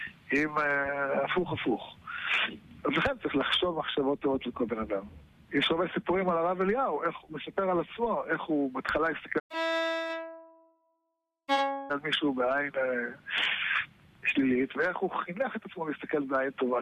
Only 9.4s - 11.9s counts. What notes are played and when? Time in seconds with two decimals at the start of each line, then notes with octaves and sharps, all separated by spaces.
9.52 E4
11.49 C#4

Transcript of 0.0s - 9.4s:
אם הפוך הפוך. אז לכן צריך לחשוב מחשבות טובות לכל בן אדם. יש הרבה סיפורים על הרב אליהו, איך הוא מספר על עצמו, איך הוא בהתחלה הסתכל